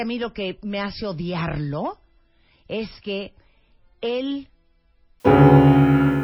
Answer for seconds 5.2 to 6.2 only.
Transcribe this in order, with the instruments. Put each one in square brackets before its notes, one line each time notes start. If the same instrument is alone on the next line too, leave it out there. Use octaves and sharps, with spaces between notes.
[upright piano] D2 C#3 C#4 B4